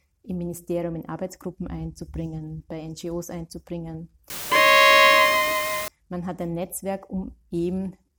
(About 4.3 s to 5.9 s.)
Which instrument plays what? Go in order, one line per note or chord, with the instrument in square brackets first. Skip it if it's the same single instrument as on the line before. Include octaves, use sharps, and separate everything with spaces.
[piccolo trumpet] C#5 [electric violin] D#5 C6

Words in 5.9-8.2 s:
Man hat ein Netzwerk, um eben